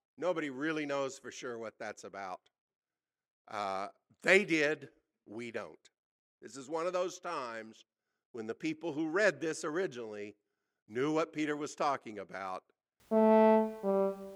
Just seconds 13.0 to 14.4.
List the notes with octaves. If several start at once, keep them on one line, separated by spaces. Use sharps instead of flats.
A3
G3